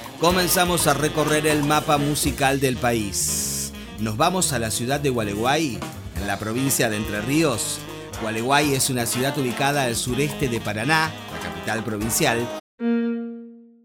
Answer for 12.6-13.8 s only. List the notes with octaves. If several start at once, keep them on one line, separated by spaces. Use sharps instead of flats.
A#3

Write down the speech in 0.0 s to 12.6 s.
comenzamos a recorrer el mapa musical del país. Nos vamos a la ciudad de Gualeguay, en la provincia de Entre Ríos. Gualeguay es una ciudad ubicada al sureste de Paraná, la capital provincial,